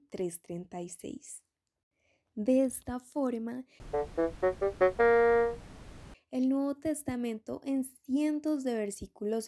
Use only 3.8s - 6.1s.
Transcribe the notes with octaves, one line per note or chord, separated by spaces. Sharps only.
D3
E3
F#3
G3
F#3
A#3